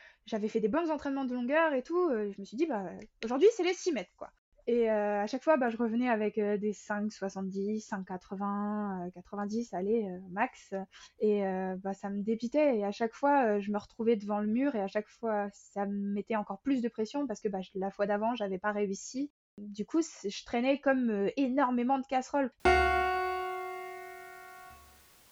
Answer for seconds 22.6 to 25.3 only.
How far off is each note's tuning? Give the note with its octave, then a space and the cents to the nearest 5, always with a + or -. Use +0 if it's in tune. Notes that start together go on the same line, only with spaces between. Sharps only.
F#4 -5 F5 +0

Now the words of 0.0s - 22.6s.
j'avais fait des bons entraînements de longueur et tout. je me suis dit, bah, aujourd'hui, c'est les 6 mètres, quoi. Et euh, à chaque fois, bah, je revenais avec euh, des 5,70, 5,80, 90, allez, euh, max. Et bah, ça me dépitait. Et à chaque fois, je me retrouvais devant le mur. Et à chaque fois, ça me mettait encore plus de pression parce que bah, la fois d'avant, j'avais pas réussi. Du coup, je traînais comme énormément de casseroles.